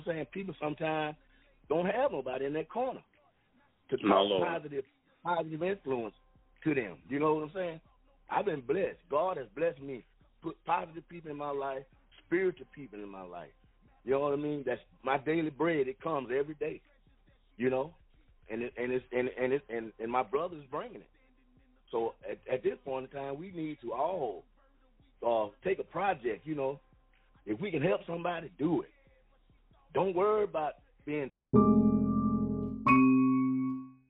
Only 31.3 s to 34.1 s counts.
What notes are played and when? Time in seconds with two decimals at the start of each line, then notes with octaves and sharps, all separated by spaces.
31.53 F1 G#3 A3 D6
32.86 C3 C#6 C#7 D#7